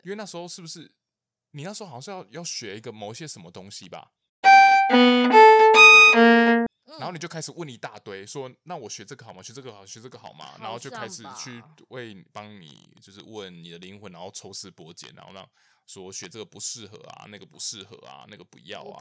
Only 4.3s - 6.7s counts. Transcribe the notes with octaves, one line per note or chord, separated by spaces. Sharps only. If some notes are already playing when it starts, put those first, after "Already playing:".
G5
B3
A4
D#6
A#3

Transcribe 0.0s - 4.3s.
因为那时候是不是你那时候好像是要要学一个某些什么东西吧？